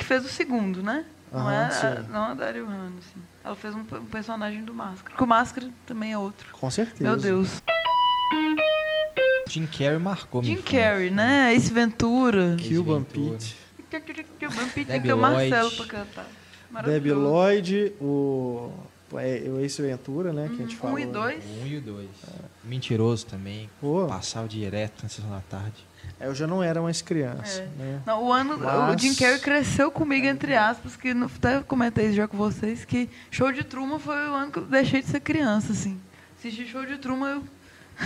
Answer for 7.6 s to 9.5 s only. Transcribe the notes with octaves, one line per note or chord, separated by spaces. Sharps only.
E5
B5
D#4
D#5
C5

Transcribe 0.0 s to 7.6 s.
fez o segundo, né? Não é a, sim. não a Daryl Hannah, assim. Ela fez um, um personagem do Máscara. Porque o Máscara também é outro. Com certeza. Meu Deus.